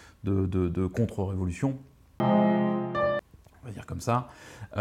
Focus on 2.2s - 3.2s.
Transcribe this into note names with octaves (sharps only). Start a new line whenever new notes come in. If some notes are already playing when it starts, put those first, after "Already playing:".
Already playing: C3 F3 G#3
D5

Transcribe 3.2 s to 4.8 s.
on va dire comme ça.